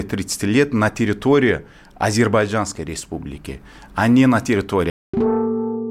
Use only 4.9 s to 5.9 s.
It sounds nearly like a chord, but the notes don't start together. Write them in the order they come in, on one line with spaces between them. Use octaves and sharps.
G4 A#3 A4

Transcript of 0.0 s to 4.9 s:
30 лет на территории Азербайджанской республики, а не на территории